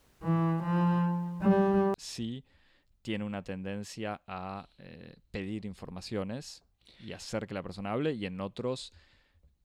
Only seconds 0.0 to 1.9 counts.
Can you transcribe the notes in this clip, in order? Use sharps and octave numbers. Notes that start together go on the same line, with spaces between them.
E3
F3
G3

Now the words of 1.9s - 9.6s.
sí tiene una tendencia a eh, pedir informaciones y hacer que la persona hable, y en otros